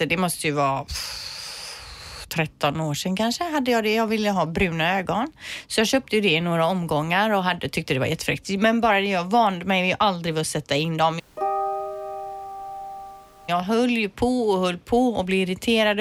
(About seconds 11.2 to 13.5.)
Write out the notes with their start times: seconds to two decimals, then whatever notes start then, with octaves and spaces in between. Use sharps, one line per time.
11.37 G4 D#5